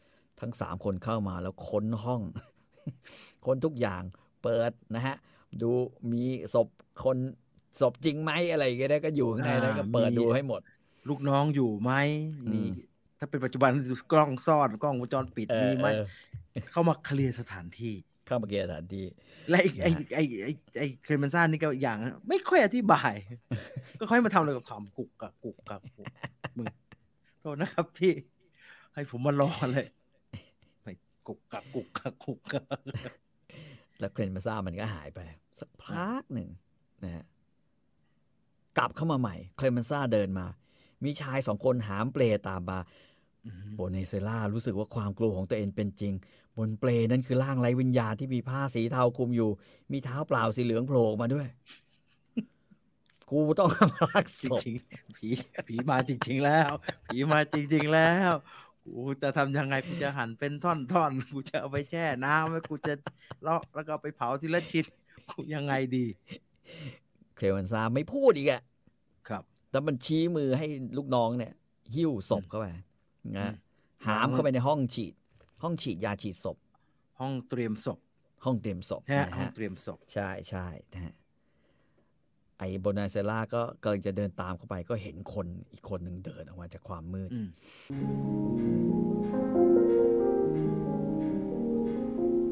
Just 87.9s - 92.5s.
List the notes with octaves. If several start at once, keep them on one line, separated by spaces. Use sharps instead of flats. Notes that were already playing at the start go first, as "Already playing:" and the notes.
Already playing: C#3
G#3
D#4
A#2
F3
G#3
G#4
C4
F4
A#4
C4
G4
D#3
G#3
C#4
D#4
G3
A#3
G#4
C4
F4